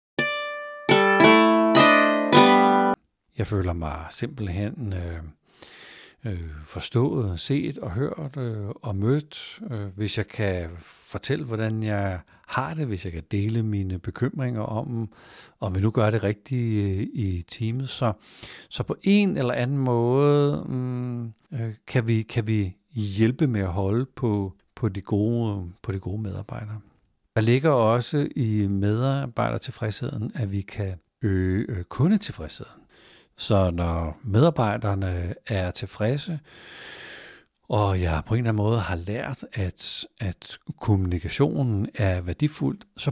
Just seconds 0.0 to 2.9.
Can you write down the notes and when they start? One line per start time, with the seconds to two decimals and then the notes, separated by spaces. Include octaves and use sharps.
0.19 D5
0.89 G3 A4
1.20 A3 E4
1.75 D4 C5 D#5 B5
2.32 G3 B3 B4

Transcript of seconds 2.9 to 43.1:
Jeg føler mig simpelthen øh, øh, forstået, set og hørt øh, og mødt. Øh, hvis jeg kan fortælle, hvordan jeg har det, hvis jeg kan dele mine bekymringer om, om vi nu gør det rigtigt øh, i teamet. Så, så på en eller anden måde mm, øh, kan, vi, kan vi hjælpe med at holde på, på, de gode, på de gode medarbejdere. Der ligger også i medarbejdertilfredsheden, at vi kan øge øh, kundetilfredsheden. Så når medarbejderne er tilfredse, og jeg på en eller anden måde har lært, at, at kommunikationen er værdifuldt, så